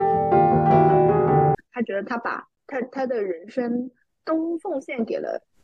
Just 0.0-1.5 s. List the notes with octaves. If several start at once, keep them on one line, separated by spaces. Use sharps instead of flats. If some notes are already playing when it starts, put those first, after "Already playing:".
Already playing: E1 G4 A4
E1
D#2 F4 G4
D#2
G4
D#2 E4 F#4
E1 E4 F#4
E1 F#4 G#4
D3 G4 A4